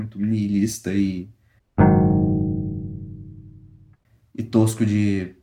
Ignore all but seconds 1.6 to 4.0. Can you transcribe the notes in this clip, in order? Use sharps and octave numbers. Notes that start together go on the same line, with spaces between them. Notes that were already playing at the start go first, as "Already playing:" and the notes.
F#1 G#2 D#3 F#3